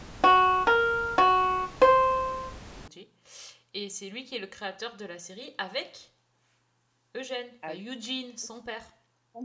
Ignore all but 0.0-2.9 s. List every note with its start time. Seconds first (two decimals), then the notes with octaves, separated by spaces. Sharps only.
0.24 F#4
0.67 A#4
1.18 F#4
1.82 C5